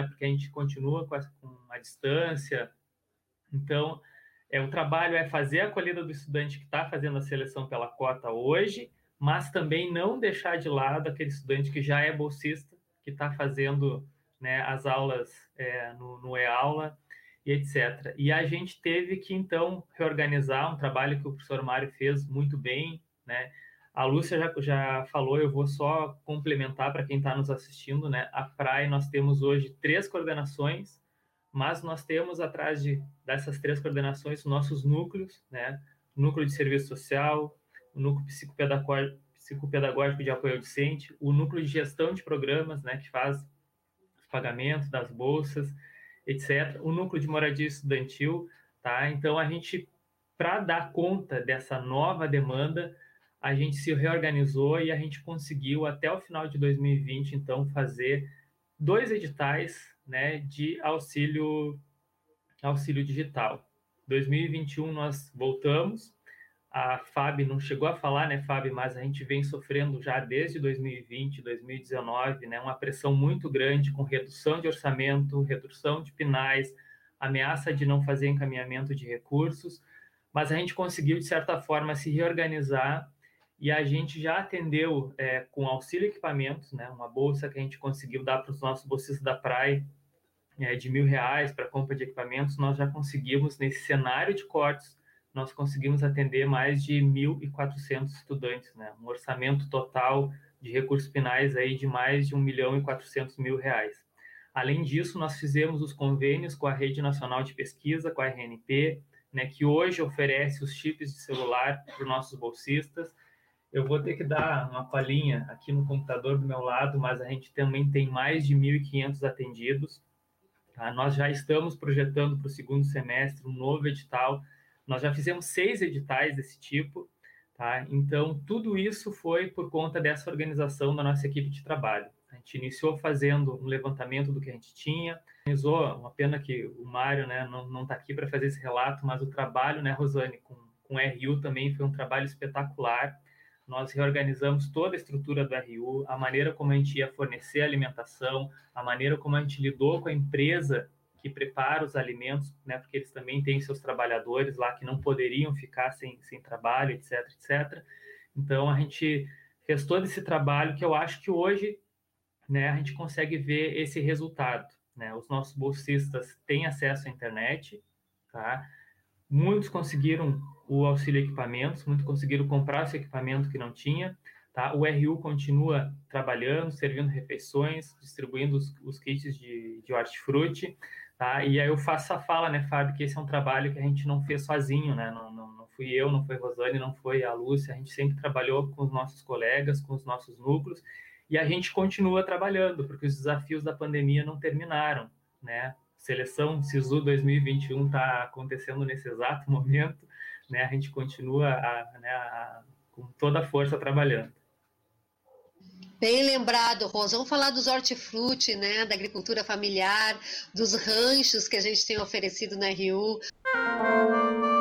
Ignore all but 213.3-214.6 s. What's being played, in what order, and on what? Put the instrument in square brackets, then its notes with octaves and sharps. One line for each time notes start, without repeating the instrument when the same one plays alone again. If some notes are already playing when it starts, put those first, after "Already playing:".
[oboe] C5
[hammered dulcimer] C4 [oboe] A#4
[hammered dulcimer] A#3
[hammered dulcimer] A3 [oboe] C5
[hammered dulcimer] A#3
[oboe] D5
D5